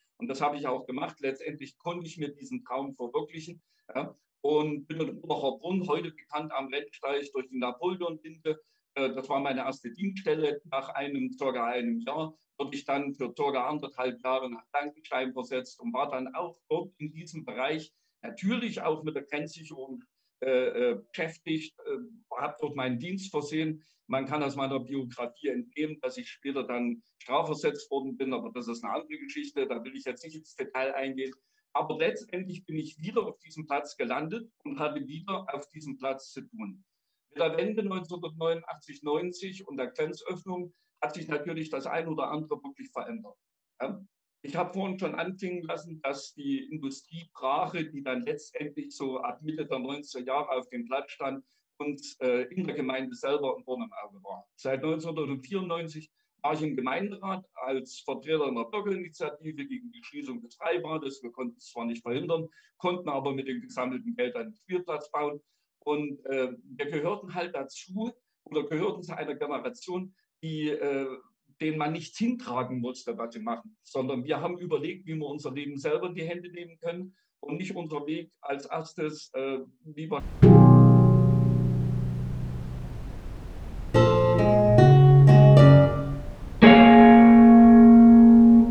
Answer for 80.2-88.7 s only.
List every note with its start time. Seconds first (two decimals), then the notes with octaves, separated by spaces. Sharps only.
80.42 B2 D#3 F#3 F4 G4 G#4
83.94 A#2 F3 A4
84.38 G#3
84.78 C#3 F#4
85.27 G#3 F#4
85.57 F#2 D5
86.63 A#3 G#4 A4 C#5 F5